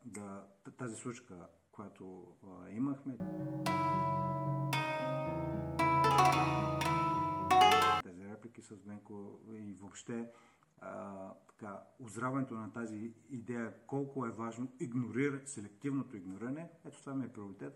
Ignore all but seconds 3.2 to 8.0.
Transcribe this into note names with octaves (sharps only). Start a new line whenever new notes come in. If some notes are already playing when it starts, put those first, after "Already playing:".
Already playing: G#1 F#3
C#3
F#2 E4
F#3
G#1
C#3
C#3 D#4
C4
E2
G#3
C#3 E4
C4 A4
G#4
F#4
E4
E2 D#4
G#3
D#4
D#3 E4
F#2
F#2
F#4
G#4
G#3
A4
C5